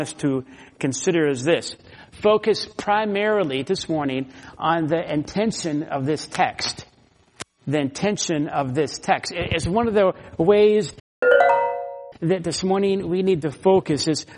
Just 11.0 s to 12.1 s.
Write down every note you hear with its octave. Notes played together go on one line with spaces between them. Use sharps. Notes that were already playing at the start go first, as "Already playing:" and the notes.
B4
C#5
F5
A#5